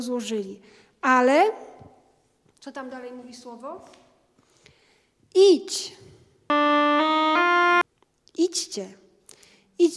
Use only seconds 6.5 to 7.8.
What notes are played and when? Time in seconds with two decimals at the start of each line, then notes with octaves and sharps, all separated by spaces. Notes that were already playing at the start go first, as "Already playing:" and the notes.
Already playing: D4
6.99 D#4
7.35 F4